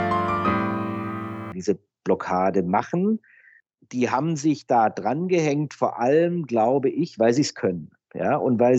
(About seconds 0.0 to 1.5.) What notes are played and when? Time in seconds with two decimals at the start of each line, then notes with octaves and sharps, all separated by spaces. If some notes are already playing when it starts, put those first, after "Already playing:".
Already playing: G2 F3 A3 D5 F5
0.11 C6
0.28 D6
0.45 A2 G3 C4 D#6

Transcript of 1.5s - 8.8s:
diese Blockade machen. Die haben sich da dran gehängt, vor allem, glaube ich, weil sie es können. Ja, und weil